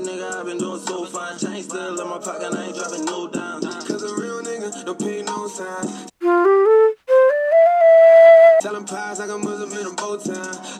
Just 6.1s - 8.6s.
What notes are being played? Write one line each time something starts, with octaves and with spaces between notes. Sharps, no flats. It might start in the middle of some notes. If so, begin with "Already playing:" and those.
F4
G4
A4
C5
D5
E5
F5
E5